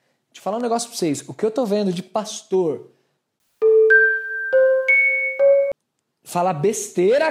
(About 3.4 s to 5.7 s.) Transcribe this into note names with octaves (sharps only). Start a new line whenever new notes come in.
A4
G6
C5
C#7
C#5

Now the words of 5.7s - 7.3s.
falar besteira,